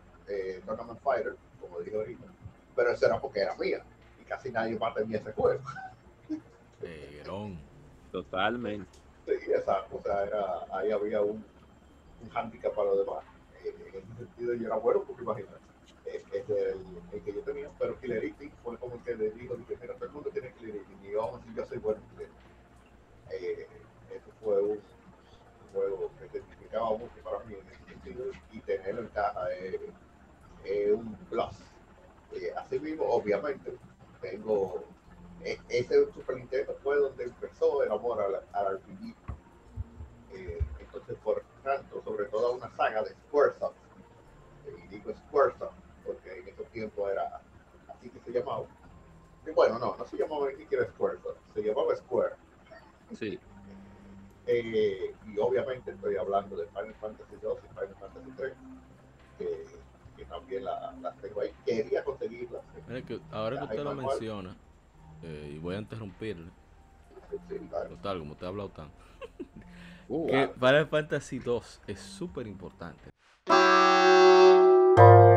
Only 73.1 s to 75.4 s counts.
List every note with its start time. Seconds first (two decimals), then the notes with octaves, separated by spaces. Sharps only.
73.49 F#3 E4 F#4 G4
74.97 G#2 F3 A#4 D5 B5